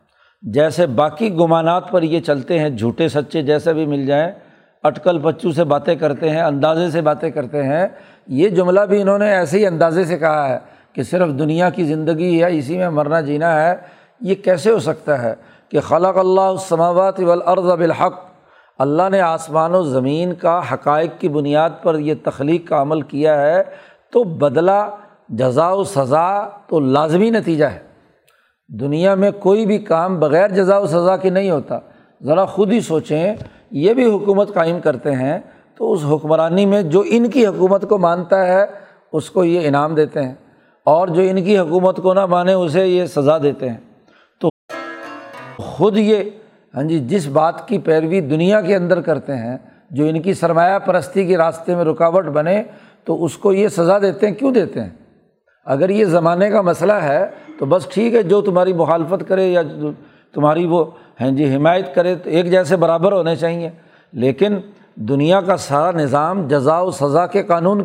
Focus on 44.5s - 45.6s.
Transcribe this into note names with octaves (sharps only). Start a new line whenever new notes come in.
C4 E4 A#4 C#5 D#5 E5
A#2 D4 C#5
C3 B3